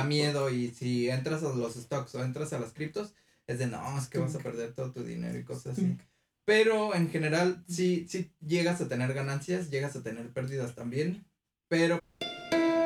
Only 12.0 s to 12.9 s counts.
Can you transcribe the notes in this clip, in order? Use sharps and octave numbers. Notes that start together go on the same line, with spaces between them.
F5
E4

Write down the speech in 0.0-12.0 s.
miedo y si entras a los stocks o entras a las criptos, es de no, es que vas a perder todo tu dinero y cosas así. Pero en general, sí, sí llegas a tener ganancias, llegas a tener pérdidas también, pero